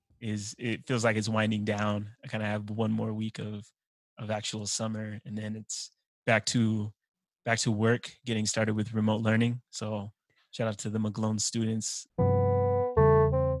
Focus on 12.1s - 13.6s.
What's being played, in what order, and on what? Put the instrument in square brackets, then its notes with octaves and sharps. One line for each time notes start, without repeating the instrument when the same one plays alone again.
[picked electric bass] G2 C3 F3 [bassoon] B3
[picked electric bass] E2 C#3 G3 [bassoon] A3
[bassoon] C4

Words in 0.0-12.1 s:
is it feels like it's winding down. I kind of have one more week of of actual summer, and then it's back to back to work, getting started with remote learning. So shout out to the McGlone students.